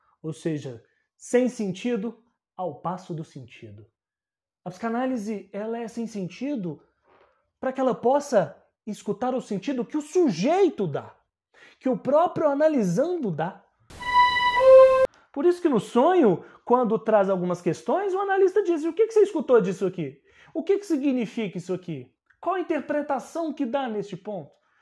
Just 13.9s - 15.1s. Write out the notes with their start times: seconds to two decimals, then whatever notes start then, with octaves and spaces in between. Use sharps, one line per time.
14.03 B5
14.60 C5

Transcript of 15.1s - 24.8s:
Por isso que no sonho, quando traz algumas questões, o analista diz: o que, você escutou disso aqui? O que, que significa isso aqui? Qual a interpretação que dá neste ponto?